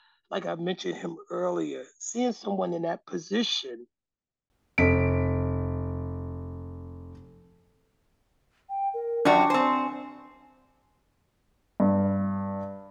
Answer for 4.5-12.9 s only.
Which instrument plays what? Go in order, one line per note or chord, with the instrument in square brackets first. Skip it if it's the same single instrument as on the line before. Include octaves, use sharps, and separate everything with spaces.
[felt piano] F1 B6 D7
[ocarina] G5
A#4
[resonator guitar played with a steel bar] F#2 F3 F#4 [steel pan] D4 [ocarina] G5
[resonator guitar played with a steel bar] C4 C5 [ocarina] G#5
[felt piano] G2